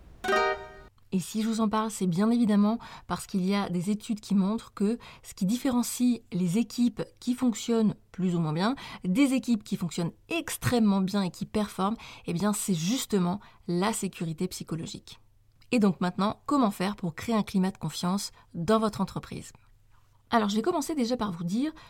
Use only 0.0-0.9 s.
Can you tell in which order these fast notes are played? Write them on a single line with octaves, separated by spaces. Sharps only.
F#5 G4 D#5 A#4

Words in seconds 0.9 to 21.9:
Et si je vous en parle, c'est bien évidemment parce qu'il y a des études qui montrent que ce qui différencie les équipes qui fonctionnent plus ou moins bien des équipes qui fonctionnent extrêmement bien et qui performent, eh bien c'est justement la sécurité psychologique. Et donc maintenant, comment faire pour créer un climat de confiance dans votre entreprise? Alors je vais commencer déjà par vous dire